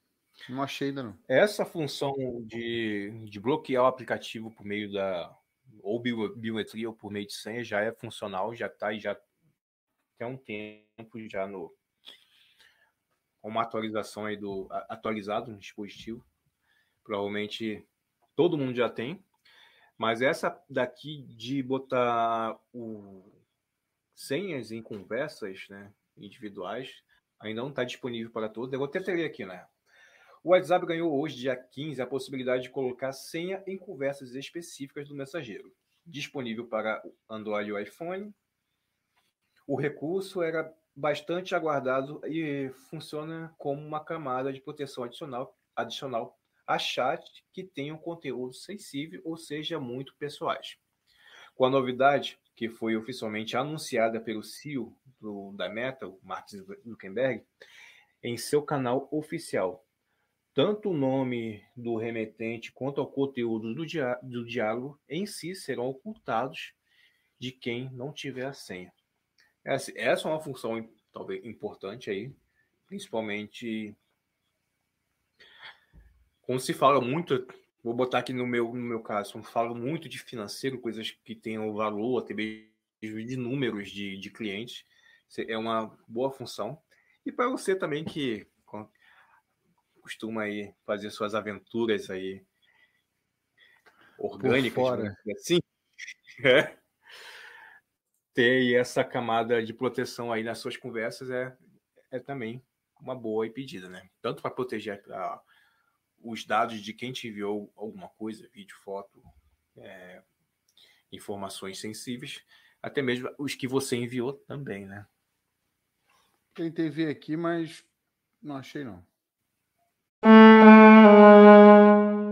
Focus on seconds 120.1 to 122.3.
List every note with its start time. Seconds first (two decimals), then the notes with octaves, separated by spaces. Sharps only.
120.25 A3
120.65 A3
121.04 G#3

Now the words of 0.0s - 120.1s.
Não achei ainda não. Essa função de, de bloquear o aplicativo por meio da ou biometria ou por meio de senha já é funcional, já está e já tem um tempo já no com uma atualização aí do atualizado no dispositivo. Provavelmente todo mundo já tem, mas essa daqui de botar o senhas em conversas, né, individuais, ainda não está disponível para todos. Eu vou até ter aqui, né? O WhatsApp ganhou hoje, dia 15, a possibilidade de colocar senha em conversas específicas do mensageiro, disponível para Android e iPhone. O recurso era bastante aguardado e funciona como uma camada de proteção adicional, adicional a chat que tenham conteúdo sensível ou seja muito pessoais. Com a novidade que foi oficialmente anunciada pelo CEO do, da Meta, o Mark Zuckerberg, em seu canal oficial, tanto o nome do remetente quanto o conteúdo do, diá do diálogo em si serão ocultados de quem não tiver a senha. Essa, essa é uma função talvez importante aí, principalmente quando se fala muito, vou botar aqui no meu, no meu caso, falo muito de financeiro, coisas que tenham valor, até mesmo de números de, de clientes, é uma boa função. E para você também que costuma aí fazer suas aventuras aí orgânicas, assim, é. ter essa camada de proteção aí nas suas conversas é, é também uma boa e pedida, né? Tanto para proteger a, os dados de quem te enviou alguma coisa, vídeo, foto, é, informações sensíveis, até mesmo os que você enviou também, né? Tentei ver aqui, mas não achei não.